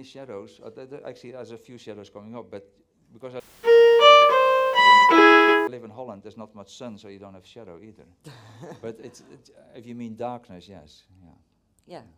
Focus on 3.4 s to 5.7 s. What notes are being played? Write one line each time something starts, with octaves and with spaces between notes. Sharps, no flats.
A#4
D5
C5
B5
E4 G#4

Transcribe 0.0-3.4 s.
shadows. Uh, Actually, there's a few shadows coming up, but because I